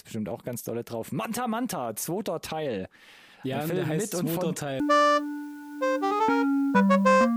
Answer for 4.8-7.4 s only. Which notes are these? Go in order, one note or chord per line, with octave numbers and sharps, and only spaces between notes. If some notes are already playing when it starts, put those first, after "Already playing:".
Already playing: D4
D5
C5
G4
G#4
A4
C#4 A#4
G3 B4
C#5
C5
A#3